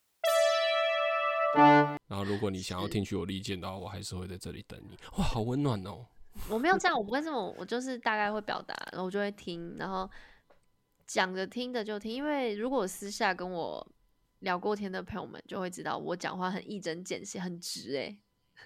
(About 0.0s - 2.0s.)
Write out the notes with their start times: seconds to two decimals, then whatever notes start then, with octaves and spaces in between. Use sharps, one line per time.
0.24 D5 E5
1.55 D3 D4